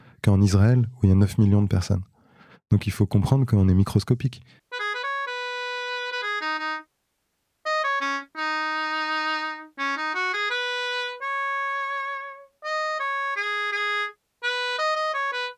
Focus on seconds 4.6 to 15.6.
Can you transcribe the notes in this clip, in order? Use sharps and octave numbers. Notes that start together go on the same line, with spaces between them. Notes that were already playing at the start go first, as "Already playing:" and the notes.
B4
G#4
B4
C#5
B4
B4
G#4
D#4
D#4
D#5
C#5
C#4
D#4
C#4
D#4
F#4
G#4
B4
C#5
D#5
C#5
G#4
G#4
B4
D#5
D#5
C#5
B4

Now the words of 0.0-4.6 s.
qu'en Israël où il y a 9 millions de personnes. Donc il faut comprendre qu'on est microscopique.